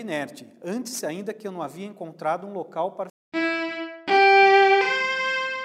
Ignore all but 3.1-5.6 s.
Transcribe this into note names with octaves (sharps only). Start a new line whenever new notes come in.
E4
G4
C5